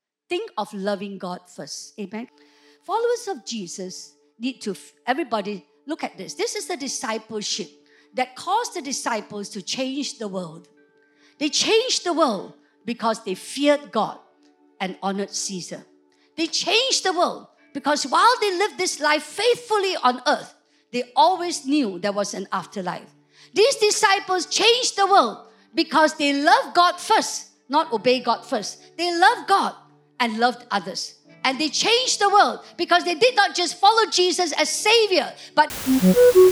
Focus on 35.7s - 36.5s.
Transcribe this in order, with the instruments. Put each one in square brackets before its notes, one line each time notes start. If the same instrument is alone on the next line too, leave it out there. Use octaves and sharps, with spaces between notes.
[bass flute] C4
F#3
B4
F#4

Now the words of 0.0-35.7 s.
Think of loving God first. Amen. Followers of Jesus need to, everybody, look at this. This is the discipleship that caused the disciples to change the world. They changed the world because they feared God and honored Caesar. They changed the world because while they lived this life faithfully on earth, they always knew there was an afterlife. These disciples changed the world because they loved God first not obey God first. They loved God and loved others. And they changed the world because they did not just follow Jesus as Savior, but